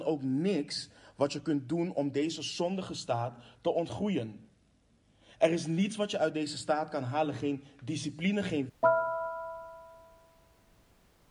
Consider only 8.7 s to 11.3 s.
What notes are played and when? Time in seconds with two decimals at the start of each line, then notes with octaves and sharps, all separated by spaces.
8.83 E5 B5 E6 F6